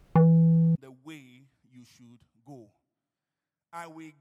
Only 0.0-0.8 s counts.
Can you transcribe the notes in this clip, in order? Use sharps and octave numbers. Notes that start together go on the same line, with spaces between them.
E3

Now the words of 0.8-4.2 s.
the way you should go. I will